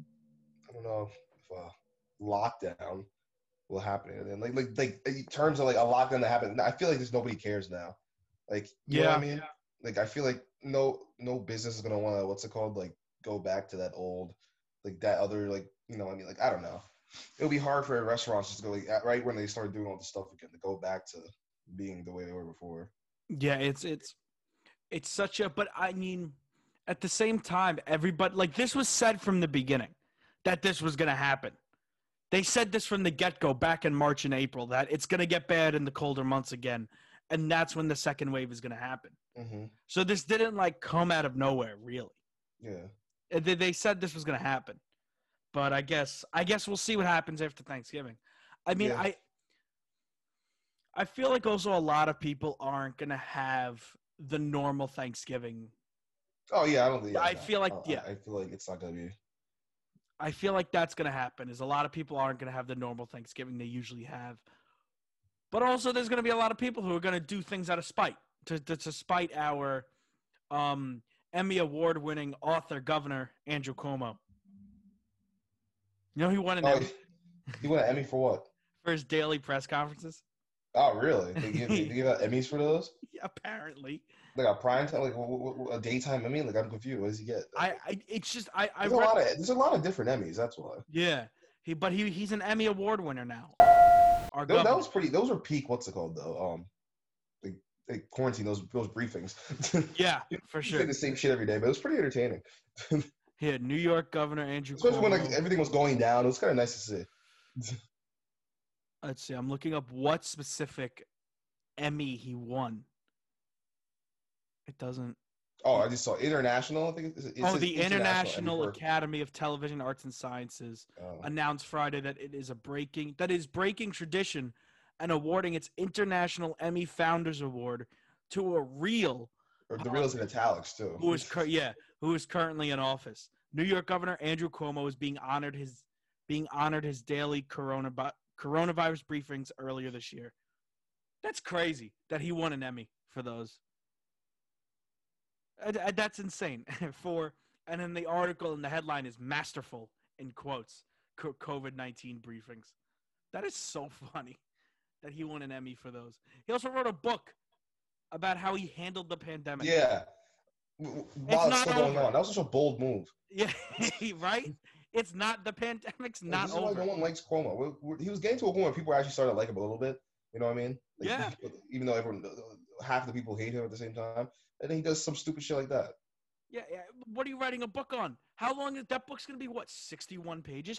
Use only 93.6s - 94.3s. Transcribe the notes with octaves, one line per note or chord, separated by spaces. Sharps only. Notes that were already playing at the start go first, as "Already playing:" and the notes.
Already playing: F5